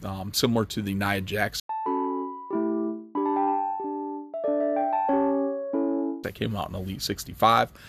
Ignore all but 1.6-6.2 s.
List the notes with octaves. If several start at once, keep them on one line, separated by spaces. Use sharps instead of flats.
A5
C#4 F#4 A4 B5
A3 E4 G4
D4 G4 B5
A5
G5
A5
D4 G4
E5
D4 A4 D5
E5
G5
A5
C#4 G4 C#5
C#4 E4 A4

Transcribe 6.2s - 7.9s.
that came out in Elite 65.